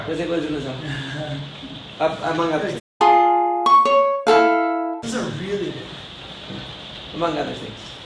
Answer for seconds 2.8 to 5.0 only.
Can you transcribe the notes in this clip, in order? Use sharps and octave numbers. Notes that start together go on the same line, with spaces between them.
F4 G#4 A5
C#6
C#5
E4 F4 A4 F5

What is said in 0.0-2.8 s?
Because they believe in the Zohar. Up- among other things.